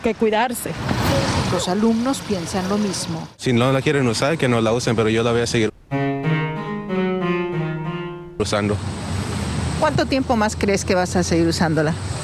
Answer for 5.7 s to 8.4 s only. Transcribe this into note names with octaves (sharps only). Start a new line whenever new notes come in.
C#3
D#3
G#3
F#3
F3
D#3
F3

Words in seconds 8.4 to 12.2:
usando. ¿Cuánto tiempo más crees que vas a seguir usándola?